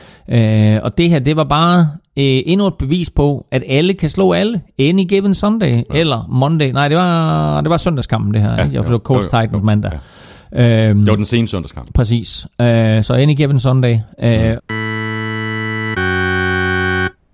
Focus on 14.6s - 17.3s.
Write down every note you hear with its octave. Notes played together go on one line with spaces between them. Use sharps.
A2 B5
F#2 F#4 G5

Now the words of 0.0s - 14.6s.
Mm. Øh, og det her, det var bare øh, endnu et bevis på, at alle kan slå alle. Any given Sunday, ja. eller Monday. Nej, det var, det var søndagskampen, det her. Ja, ikke? Jeg jo, for Colts jo, jo, Titans jo, mandag. ja. Øhm, Det var den sene søndagskamp. Præcis. Øh, så Any Given Sunday øh, Mm.